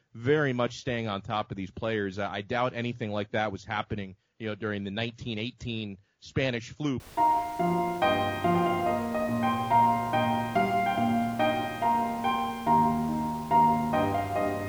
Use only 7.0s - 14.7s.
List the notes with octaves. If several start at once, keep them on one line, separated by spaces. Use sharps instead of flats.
D#4 F5 A#5
F3 F5
G2 D#5 G5
F3 F5
G5
F5
A#3 D#5
D#5
A#2
G5 C6
A#2 F5 A#5
A#2 D#5 G5
G3 F5
G5
A#2 F5
D#4 D#5 G5
A#3 F5 A#5
A#3 G5 C6
D#2 F5 A#5
D#4
D#2 F5 A#5
G2 D#5 G5
F5
G2 D#5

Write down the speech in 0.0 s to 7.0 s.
very much staying on top of these players. Uh, I doubt anything like that was happening, you know, during the 1918 Spanish flu